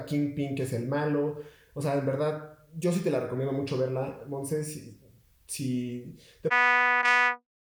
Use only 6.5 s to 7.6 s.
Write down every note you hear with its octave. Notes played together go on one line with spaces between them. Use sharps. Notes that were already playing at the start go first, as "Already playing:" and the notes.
Already playing: B3
B3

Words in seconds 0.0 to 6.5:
a Kingpin, que es el malo, o sea, en verdad, yo sí te la recomiendo mucho verla, Monse, si, si de